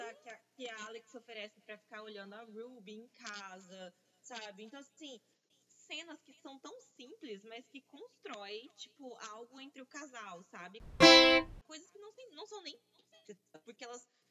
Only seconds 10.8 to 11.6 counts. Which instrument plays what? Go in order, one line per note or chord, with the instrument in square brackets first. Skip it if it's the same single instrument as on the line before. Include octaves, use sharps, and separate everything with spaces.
[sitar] C4 E4